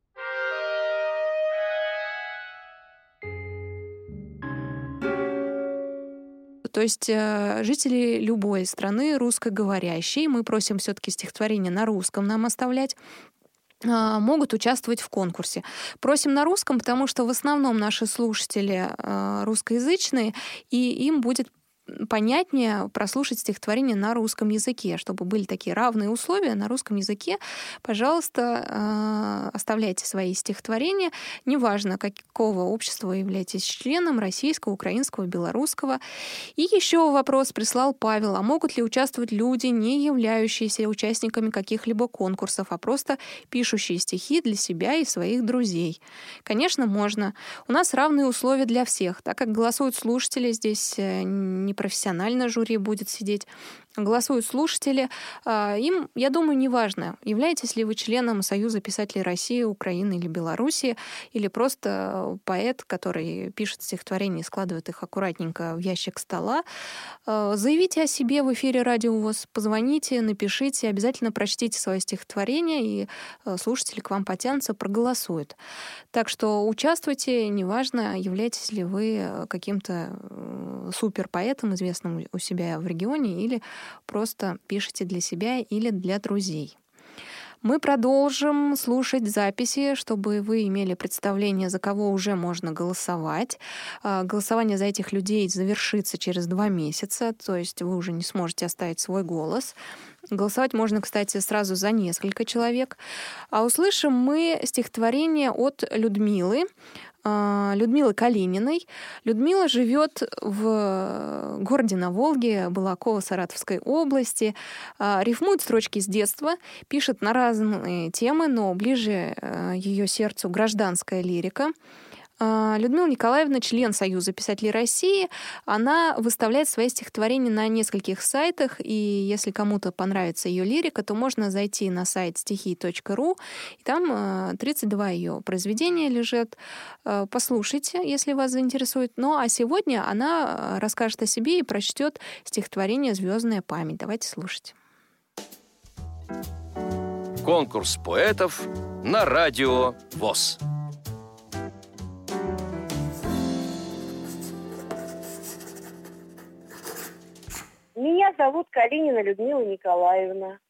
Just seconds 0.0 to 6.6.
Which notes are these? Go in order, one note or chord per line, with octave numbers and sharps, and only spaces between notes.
G4 A#4 C5
D#5
E5 F#5 G#5
F#2 G#4 C7
D2 G3
D2 C3 C#4 D#4 C6 G#6
C#4 F#4 G4 C#5